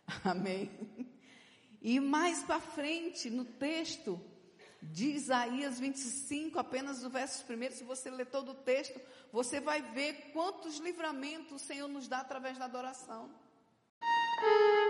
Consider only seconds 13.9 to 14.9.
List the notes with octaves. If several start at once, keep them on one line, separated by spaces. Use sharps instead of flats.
A#5
G#4 A4